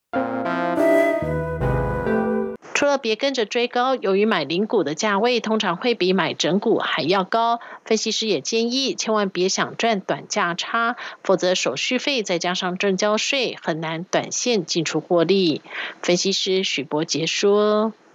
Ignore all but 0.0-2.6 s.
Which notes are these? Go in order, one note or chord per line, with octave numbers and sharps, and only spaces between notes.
A#2 C4 F5
F3 E4 F4
D4 D#4 G4 E5
D#2 B4
A1 F2 C3 G#3 B4
A3 G4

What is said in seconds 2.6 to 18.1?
除了别跟着追高，由于买零股的价位通常会比买整股还要高，分析师也建议千万别想赚短价差，否则手续费再加上正交税，很难短线进出获利。分析师许博杰说。